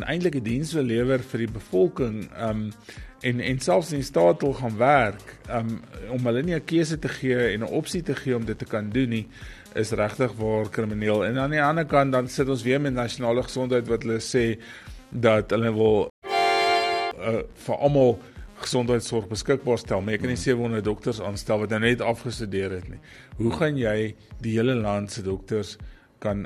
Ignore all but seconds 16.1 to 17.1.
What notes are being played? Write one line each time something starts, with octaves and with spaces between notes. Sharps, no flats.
F4 G4 A4 C#5 F5 G5